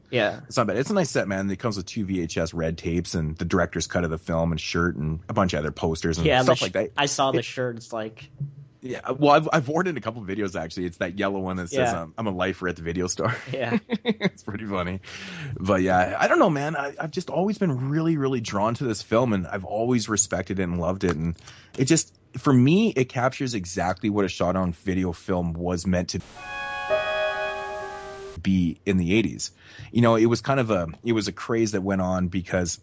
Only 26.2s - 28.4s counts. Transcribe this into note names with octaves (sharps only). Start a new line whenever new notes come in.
C#5 F#5 G#5
G4 D#5
G4